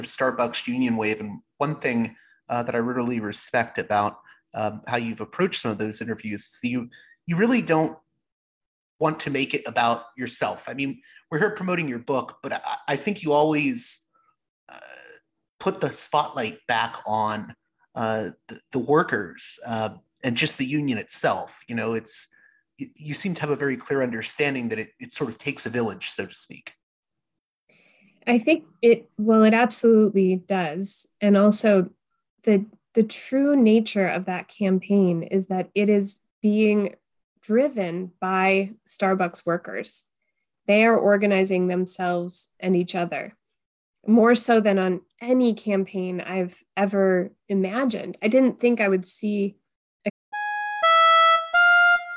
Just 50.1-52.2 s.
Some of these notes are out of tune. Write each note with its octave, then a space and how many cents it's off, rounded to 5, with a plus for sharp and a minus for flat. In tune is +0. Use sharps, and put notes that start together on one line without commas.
G#5 +5
E5 +0
F5 +10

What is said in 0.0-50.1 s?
of Starbucks union wave. And one thing uh, that I really respect about um, how you've approached some of those interviews is you you really don't want to make it about yourself. I mean, we're here promoting your book, but I, I think you always uh, put the spotlight back on uh, the, the, workers uh, and just the union itself. You know, it's you seem to have a very clear understanding that it, it sort of takes a village, so to speak. I think it well, it absolutely does, and also the the true nature of that campaign is that it is being driven by Starbucks workers. They are organizing themselves and each other more so than on any campaign I've ever imagined. I didn't think I would see a